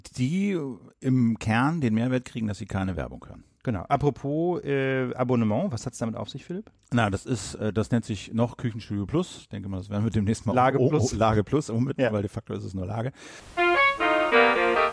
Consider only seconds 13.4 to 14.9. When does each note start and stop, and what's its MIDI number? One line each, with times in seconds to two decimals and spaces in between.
13.57 13.73 65
13.75 13.89 73
13.99 14.26 45
13.99 14.26 63
13.99 14.26 65
14.32 14.52 55
14.32 14.52 58
14.32 14.52 59
14.56 14.72 53
14.56 14.72 58
14.75 14.86 57
14.75 14.86 58
14.75 14.86 67
14.75 14.86 69
14.75 14.86 70
14.75 14.86 75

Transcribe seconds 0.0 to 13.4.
die im Kern den Mehrwert kriegen, dass sie keine Werbung hören. Genau. Apropos äh, Abonnement, was hat's damit auf sich, Philipp? Na, das ist, äh, das nennt sich noch Küchenstudio Plus. Ich denke mal, das werden wir demnächst mal Lage Plus, oh, Lage Plus umbinden, ja. weil de facto ist es nur Lage.